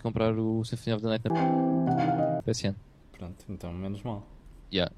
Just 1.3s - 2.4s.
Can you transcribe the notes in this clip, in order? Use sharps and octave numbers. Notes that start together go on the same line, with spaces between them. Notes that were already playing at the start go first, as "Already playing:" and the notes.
Already playing: E3 G4 G#5
C4 G5
C4
E3
C3 F#5
F5
D#3
F5
D#3 D#5